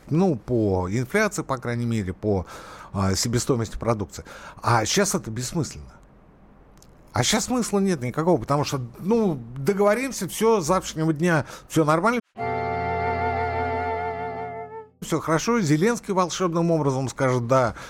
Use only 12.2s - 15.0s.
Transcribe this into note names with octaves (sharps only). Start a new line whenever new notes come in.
F2 B2 G4 A4 F5